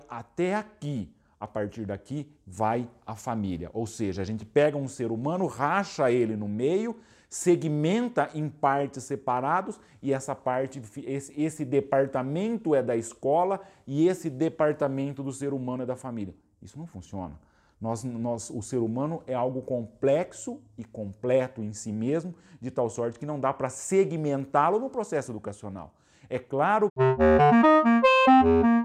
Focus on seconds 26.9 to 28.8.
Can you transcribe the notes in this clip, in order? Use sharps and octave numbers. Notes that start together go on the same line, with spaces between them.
C3
D#2
D3
A#3
D#4
A#3
C5
C4
E2
A#3